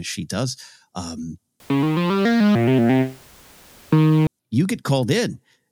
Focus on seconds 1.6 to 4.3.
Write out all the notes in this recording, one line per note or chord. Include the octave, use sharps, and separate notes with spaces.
C#3
D#3
F3
G3
A#3
G#3
A#2
C3
A#2
C3
D#3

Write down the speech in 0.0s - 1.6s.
as she does, um,